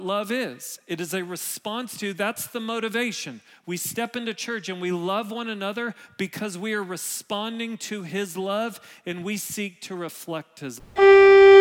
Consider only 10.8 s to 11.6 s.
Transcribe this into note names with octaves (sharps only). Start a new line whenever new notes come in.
G4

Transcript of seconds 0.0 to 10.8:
love is. It is a response to, that's the motivation. We step into church and we love one another because we are responding to His love and we seek to reflect His